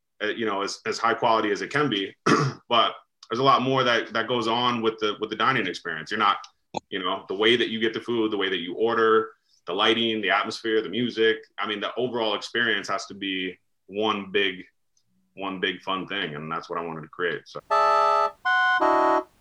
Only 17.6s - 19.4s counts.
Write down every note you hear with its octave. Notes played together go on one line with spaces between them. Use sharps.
G#4 D5 E5 A5
F#5 C6
D4 E4 F#4 D#5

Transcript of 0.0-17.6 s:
uh, you know as, as high quality as it can be. But there's a lot more that that goes on with the with the dining experience. You're not you know the way that you get the food the way that you order the lighting the atmosphere the music i mean the overall experience has to be one big one big fun thing and that's what i wanted to create so.